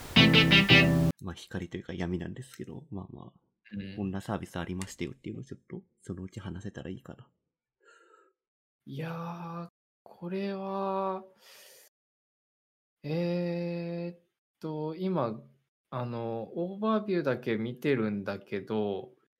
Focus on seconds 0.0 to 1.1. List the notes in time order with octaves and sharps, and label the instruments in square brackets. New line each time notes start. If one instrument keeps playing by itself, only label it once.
[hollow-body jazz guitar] E2 C3 E3 [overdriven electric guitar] A3
[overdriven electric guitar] A3
G3
[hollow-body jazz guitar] E2 C3 E3 [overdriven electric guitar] G3